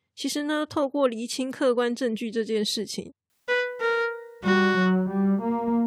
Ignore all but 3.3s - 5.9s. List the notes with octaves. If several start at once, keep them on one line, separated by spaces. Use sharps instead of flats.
B4
A#4
G3 F#4
F#3
G3
A#3